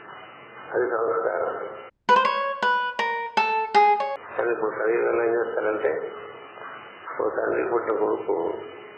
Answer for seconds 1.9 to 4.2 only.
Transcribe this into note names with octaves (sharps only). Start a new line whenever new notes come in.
B4
C5
C#5
B4
A#4
A4
G#4
C#5